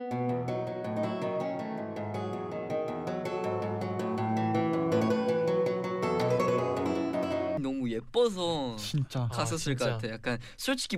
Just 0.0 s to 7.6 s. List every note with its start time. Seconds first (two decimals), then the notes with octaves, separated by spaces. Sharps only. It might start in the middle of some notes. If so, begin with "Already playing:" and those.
Already playing: B3
0.11 B2
0.29 E2
0.48 F#3 D#4
0.67 F#3
0.84 A2
0.96 D#4
1.03 F#3 E4
1.22 D#3 D#4
1.40 D#3 C#4
1.59 E3 A3
1.77 G#2
1.96 G#2
2.14 F#3 G#4
2.33 E2
2.51 D#3
2.70 D#3
2.88 E2
3.07 F#3
3.25 F#3 A4
3.44 G#2
3.62 G#2
3.81 F#3
3.99 A2
4.18 A2
4.37 E3
4.55 E3
4.73 F#2
4.92 A2 B4
5.01 C#5
5.10 A2 B4
5.28 E3
5.47 F#3
5.66 F#3
5.84 F#3
6.02 E2 A4
6.21 B2
6.30 B4
6.39 F#3 C#5
6.48 B4
6.58 F#2 G#4
6.77 F#2
6.86 E4
6.95 F#2
7.13 F#2 D#4
7.23 E4
7.30 F#3 D#4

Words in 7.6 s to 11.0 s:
너무 예뻐서 진짜. 아, 갔었을 것 진짜. 같아. 약간 솔직히